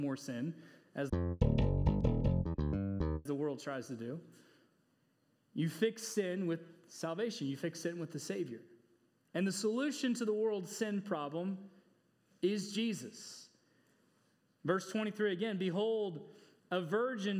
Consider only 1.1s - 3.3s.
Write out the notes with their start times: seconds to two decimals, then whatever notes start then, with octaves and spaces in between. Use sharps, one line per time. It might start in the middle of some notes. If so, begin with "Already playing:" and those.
1.12 F2
1.41 D1
1.61 F#1
1.86 G1
2.04 D#1
2.24 F1
2.45 E2
2.58 D2
2.73 G2
3.00 D#2